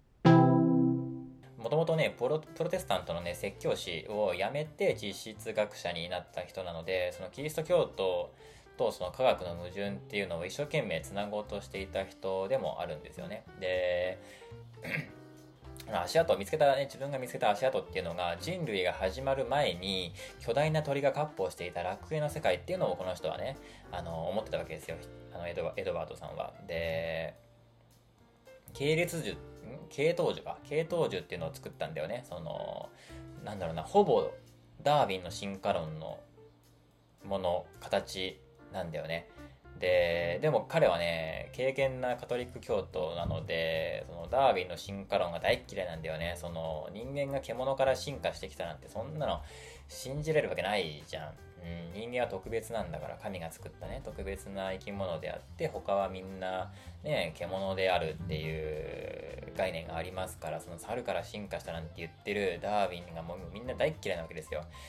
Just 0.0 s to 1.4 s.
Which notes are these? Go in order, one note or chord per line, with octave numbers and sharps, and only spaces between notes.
C3 E3 C4 E4